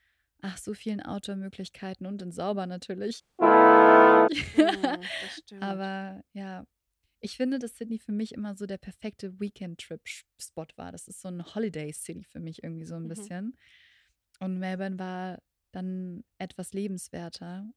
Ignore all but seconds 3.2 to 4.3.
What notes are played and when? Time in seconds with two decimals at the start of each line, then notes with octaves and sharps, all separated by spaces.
3.41 D#3 A3 B3 E4 F4